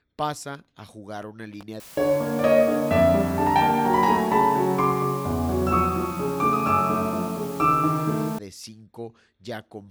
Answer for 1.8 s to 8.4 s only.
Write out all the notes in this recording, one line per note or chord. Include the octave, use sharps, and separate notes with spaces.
D3 C#5
A#3
D5
A#3 C#5 D#5
D3
F2 D5 E5
G3
D3 A5
A#5
G5 A5
A#3
F#3 A#5
B5
G#5 A#5
A3
C#3 A5 B5
F#3
C#3 C6 D6
C#3
E2
F#3
E6
F3 C#6 D#6
F3
C#3
A3 D6
D#6
F#2 D6 E6
A3
F3
C#3
D#3 D6 E6
D#3
A3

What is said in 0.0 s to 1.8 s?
pasa a jugar una línea